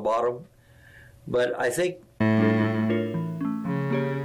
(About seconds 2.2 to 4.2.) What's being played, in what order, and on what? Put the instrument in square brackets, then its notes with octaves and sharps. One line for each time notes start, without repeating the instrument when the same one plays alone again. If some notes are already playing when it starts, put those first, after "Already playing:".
Already playing: [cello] A2
[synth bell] G3 D4 F4 A4
A3
D4 F4 A#4 C#5
E3
A3 C#4
[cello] C#3 [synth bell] F3
[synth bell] A#3 C#4 G4 C#5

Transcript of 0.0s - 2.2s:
bottom. But I think